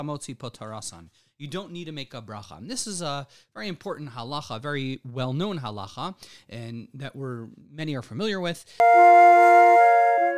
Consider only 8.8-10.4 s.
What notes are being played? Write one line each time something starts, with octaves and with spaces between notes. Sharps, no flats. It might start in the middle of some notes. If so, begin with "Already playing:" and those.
Already playing: A#4 F5
F4
A#4
C#5
F4